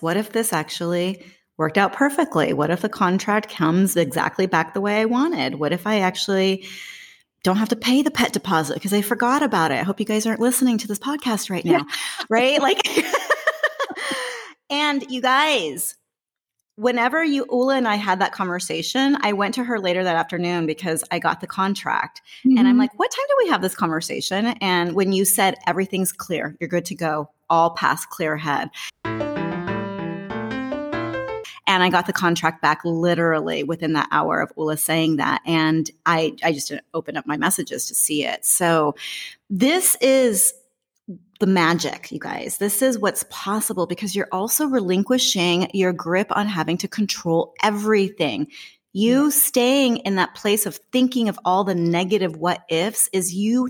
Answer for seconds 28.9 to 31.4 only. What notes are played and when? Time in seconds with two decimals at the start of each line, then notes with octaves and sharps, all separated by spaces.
29.05 A2 E4
29.20 D4
29.36 E3 G3
29.51 F3
29.67 A2 G3
29.98 E3
30.30 A#2 A3
30.51 C4
30.72 D4
30.92 A#2 E4
31.13 C5
31.28 A4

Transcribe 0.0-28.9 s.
What if this actually worked out perfectly? What if the contract comes exactly back the way I wanted? What if I actually don't have to pay the pet deposit because I forgot about it? I hope you guys aren't listening to this podcast right now, yeah. right? Like, and you guys, whenever you Ulla and I had that conversation, I went to her later that afternoon because I got the contract. Mm-hmm. And I'm mm-hmm. like, what time do we have this conversation? And when you said everything's clear, you're good to go, all pass clear ahead.